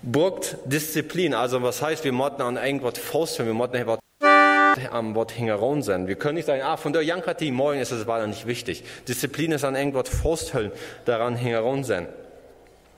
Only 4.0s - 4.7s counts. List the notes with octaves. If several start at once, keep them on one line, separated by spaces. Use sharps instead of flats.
D4 G4 D5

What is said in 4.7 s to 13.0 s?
am Wort hingeron sein. Wir können nicht sagen, ah, von der Jankratie morgen ist es weiter nicht wichtig. Disziplin ist an irgendwas festhalten, daran hingeron sein.